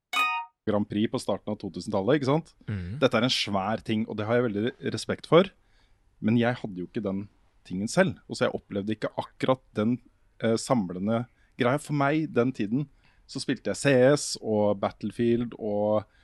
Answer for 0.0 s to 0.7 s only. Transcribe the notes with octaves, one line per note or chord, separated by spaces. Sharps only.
F#5 A#5 D#6